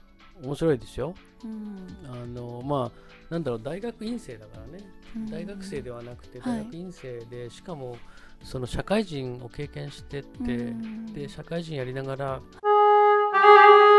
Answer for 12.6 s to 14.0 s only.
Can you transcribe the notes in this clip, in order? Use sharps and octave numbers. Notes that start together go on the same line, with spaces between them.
G#4
G4
G#4
G4
G#4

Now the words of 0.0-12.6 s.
面白いですよ。うん、あのまあなんだろう大学院生だからね、うん、大学生ではなくて大学院生で、はい、しかもその社会人を経験してって、うん、で社会人やりながら